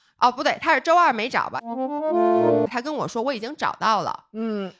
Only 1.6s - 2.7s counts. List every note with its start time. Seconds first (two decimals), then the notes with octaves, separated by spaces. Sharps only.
1.60 A#3
1.73 C4
1.86 D4
1.98 D#4
2.10 A3 F4
2.35 A#2
2.40 D#4
2.47 D4